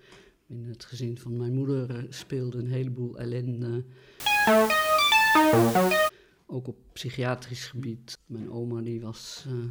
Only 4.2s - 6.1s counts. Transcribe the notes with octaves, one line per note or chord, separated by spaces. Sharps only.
G#5
A3
D#5
D6
A5
D#4
A#2
F#3
D#5